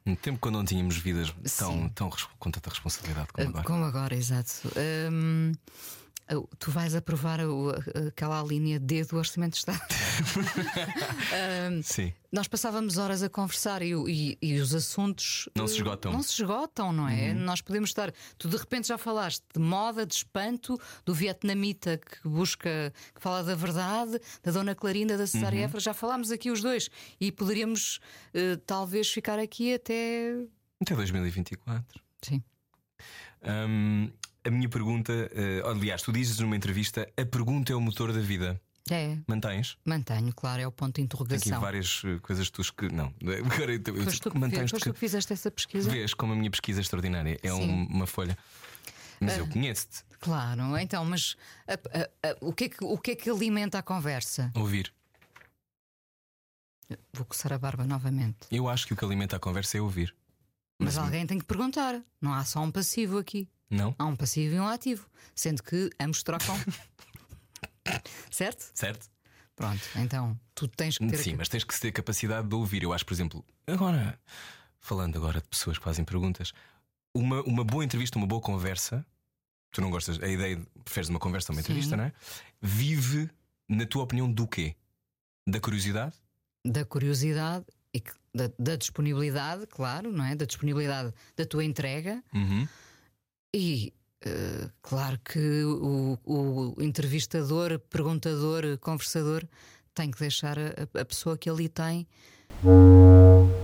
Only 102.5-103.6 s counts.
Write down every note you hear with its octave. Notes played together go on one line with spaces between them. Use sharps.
F#2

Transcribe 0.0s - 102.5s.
No tempo quando não tínhamos vidas tão, Sim. tão com tanta responsabilidade como agora. Como agora, exato. Hum, Tu vais aprovar aquela linha D do Orçamento de Estado. Sim. Nós passávamos horas a conversar e, e- e os assuntos Não se esgotam. Não se esgotam, não é? Nós podemos estar. Tu de repente já falaste de moda, de espanto, do vietnamita que busca, que fala da verdade, da Dona Clarinda, da Cesária Évora. Já falámos aqui os dois e poderíamos eh, talvez ficar aqui até. Até 2024. Sim. Hum, a minha pergunta, eh, aliás, tu dizes numa entrevista: a pergunta é o motor da vida. É, Mantens? mantenho, claro, é o ponto de Tem aqui interrogação. várias eh, coisas tuas que. Não, agora eu, eu, Foste tu, que, mantens foste que, tu que fizeste essa pesquisa? vês como a minha pesquisa é extraordinária. É um- uma folha. Mas Ah. eu conheço-te. Claro, então, mas a- a- o, que é que, o que é que alimenta a conversa? Ouvir. Vou coçar a barba novamente. Eu acho que o que alimenta a conversa é ouvir. Mas alguém tem que perguntar. Não há só um passivo aqui. Não? Há um passivo e um ativo. Sendo que ambos trocam. certo? Certo? Pronto, então tu tens que ter. Sim, mas tens que ter capacidade de ouvir. Eu acho, por exemplo, agora, falando agora de pessoas que fazem perguntas, uma, uma boa entrevista, uma boa conversa, tu não gostas, a ideia, de- preferes uma conversa a uma Sim. entrevista, não é? Vive, na tua opinião, do quê? Da curiosidade? Da curiosidade e da, da disponibilidade, claro, não é? Da disponibilidade da tua entrega Uhum. E. eh, claro que o, o entrevistador, perguntador, conversador tem que deixar a, a pessoa que ali tem